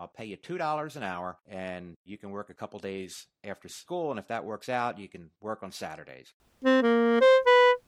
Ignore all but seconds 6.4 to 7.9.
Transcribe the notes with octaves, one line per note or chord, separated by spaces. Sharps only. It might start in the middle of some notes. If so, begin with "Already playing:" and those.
C4
A#3
C5
B4